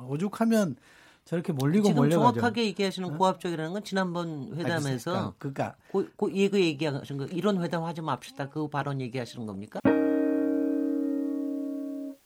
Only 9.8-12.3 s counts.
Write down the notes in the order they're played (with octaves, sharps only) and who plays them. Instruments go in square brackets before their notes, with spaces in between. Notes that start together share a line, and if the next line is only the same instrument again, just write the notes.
[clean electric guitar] C#4 D#4 A#4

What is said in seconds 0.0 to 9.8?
오죽하면 저렇게 몰리고 지금 몰려가죠. 정확하게 얘기하시는 고압적이라는 건 지난번 회담에서 그러니까 고, 고, 이거 얘기하신 거 이런 회담 하지 맙시다 그 발언 얘기하시는 겁니까?